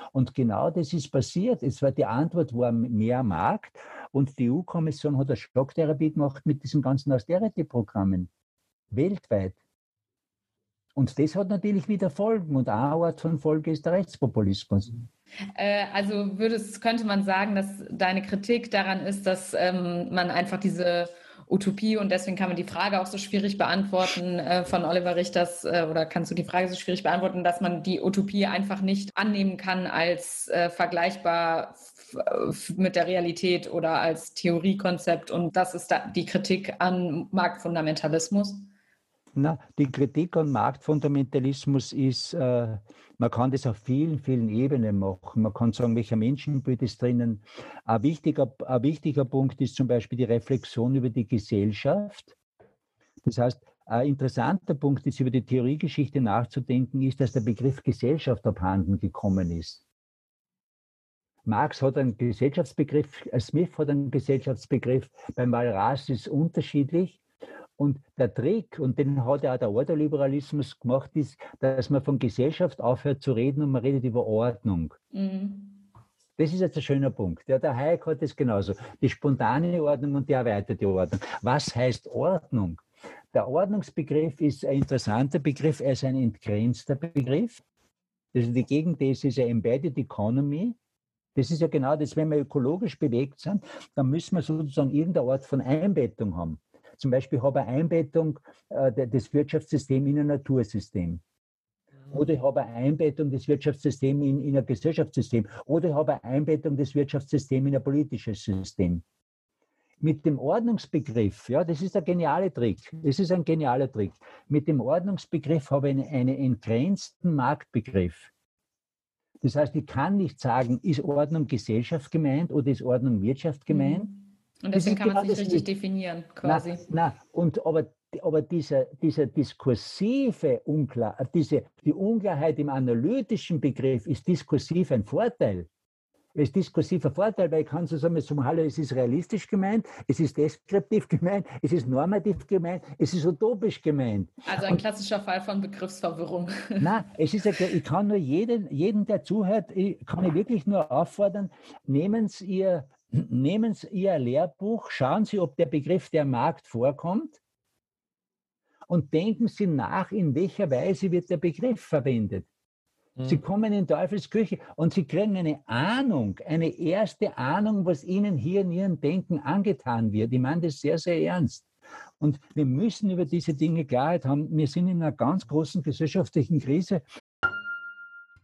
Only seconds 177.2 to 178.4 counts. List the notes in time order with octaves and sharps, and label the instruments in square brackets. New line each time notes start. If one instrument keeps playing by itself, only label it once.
[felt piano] F6